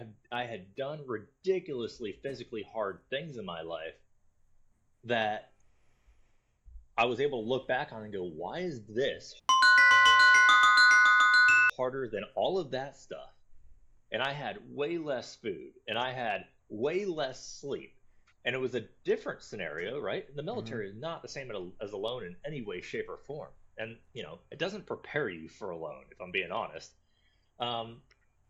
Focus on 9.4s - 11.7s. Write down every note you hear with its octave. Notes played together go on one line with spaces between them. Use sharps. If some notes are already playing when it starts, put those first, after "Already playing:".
C6
F#6
B6
C6
C6
F#6
C7
D#6
D#6
F#6
C7
D#6
D#6
F#6
E7